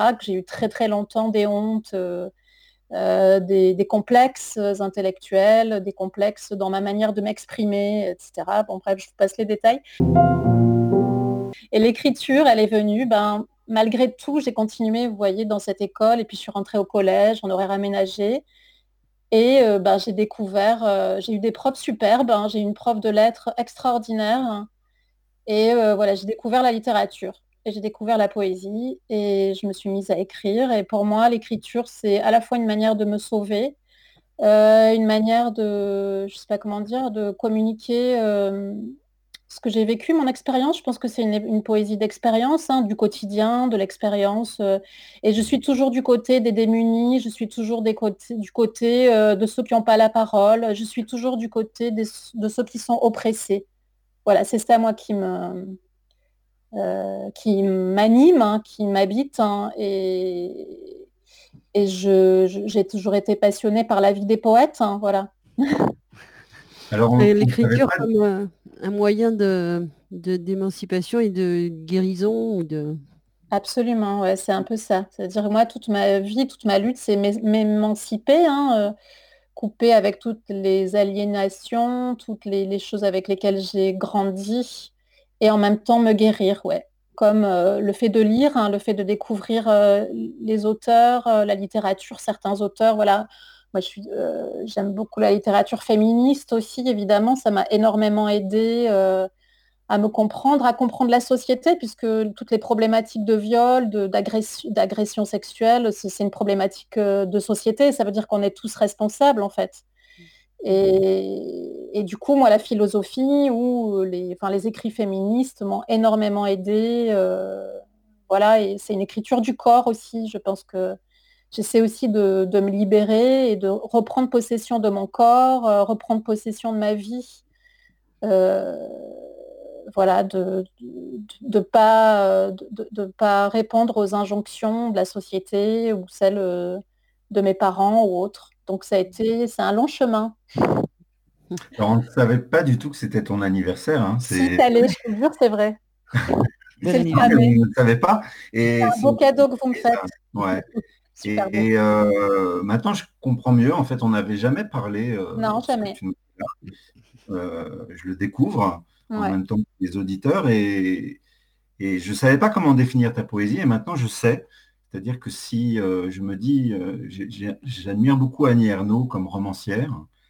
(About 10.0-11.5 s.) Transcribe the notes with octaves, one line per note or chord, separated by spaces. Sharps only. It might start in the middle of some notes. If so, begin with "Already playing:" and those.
Already playing: E2 C3 F3
F4 F5
A#2 F3
B2 G3